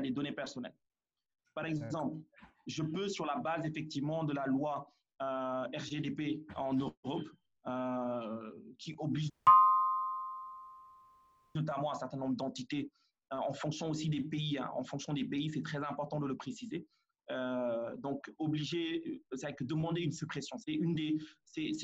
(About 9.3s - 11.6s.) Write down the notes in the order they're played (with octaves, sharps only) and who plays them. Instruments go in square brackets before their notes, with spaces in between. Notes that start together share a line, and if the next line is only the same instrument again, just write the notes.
[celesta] C6 D#6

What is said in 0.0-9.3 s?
des données personnelles. Par exemple, je peux, sur la base effectivement de la loi euh, RGDP en Europe, qui oblige